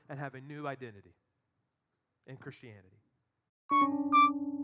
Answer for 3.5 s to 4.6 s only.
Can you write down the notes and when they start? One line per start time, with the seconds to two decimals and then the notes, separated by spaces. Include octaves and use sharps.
3.71 D4 C#6
3.82 C#4
3.92 D4
4.13 D6